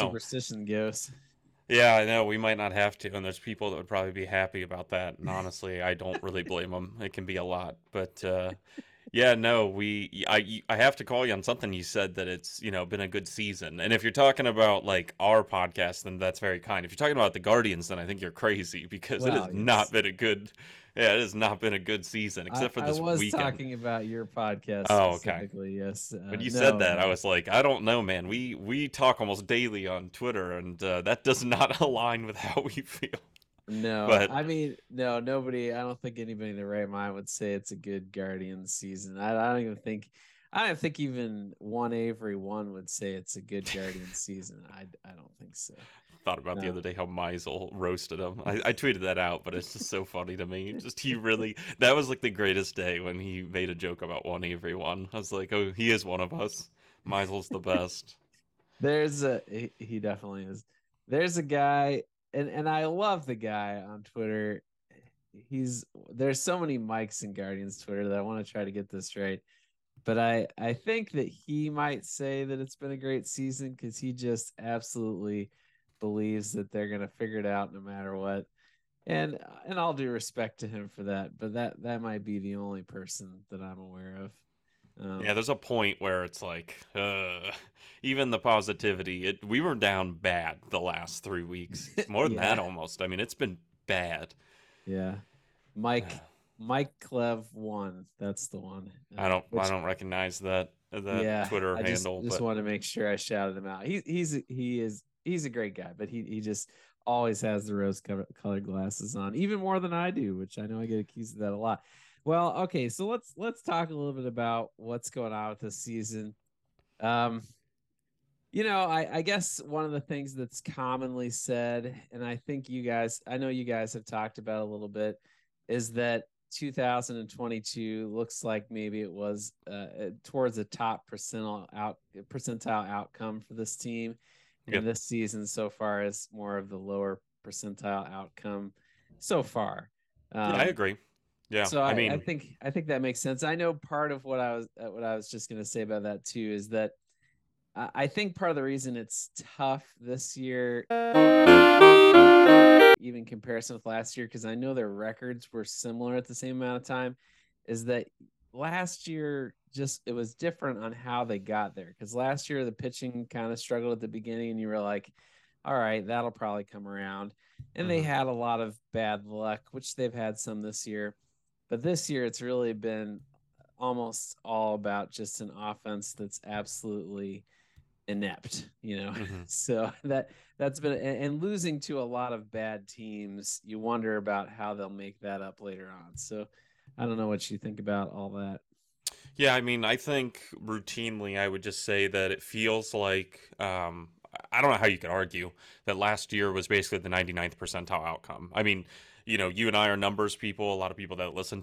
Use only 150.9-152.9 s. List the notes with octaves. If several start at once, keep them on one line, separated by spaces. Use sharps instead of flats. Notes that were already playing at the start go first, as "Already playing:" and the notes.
Already playing: A#3
D#3 C4 D#4
F2 D4 F4
D#3 D#4 G4
F2 D4 F4
D#3 C4 D#4
G4 A#4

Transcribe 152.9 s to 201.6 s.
even comparison with last year, because I know their records were similar at the same amount of time, is that last year just it was different on how they got there. Because last year the pitching kind of struggled at the beginning, and you were like, "All right, that'll probably come around," and mm-hmm. they had a lot of bad luck, which they've had some this year. But this year, it's really been almost all about just an offense that's absolutely inept you know mm-hmm. so that that's been and, losing to a lot of bad teams you wonder about how they'll make that up later on so i don't know what you think about all that yeah i mean i think routinely i would just say that it feels like um I don't know how you could argue that last year was basically the 99th percentile outcome. I mean, you know, you and I are numbers people. A lot of people that listen